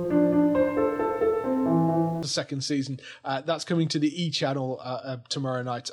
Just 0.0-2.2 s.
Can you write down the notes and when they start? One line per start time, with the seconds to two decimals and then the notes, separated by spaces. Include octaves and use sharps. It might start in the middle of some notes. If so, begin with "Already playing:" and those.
Already playing: F3
0.10 D4
0.32 D4
0.55 C5
0.77 A4
0.99 A4
1.21 A4
1.44 C4
1.65 E3
1.88 E3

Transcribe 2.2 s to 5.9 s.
a second season. Uh, that's coming to the E channel uh, uh, tomorrow night,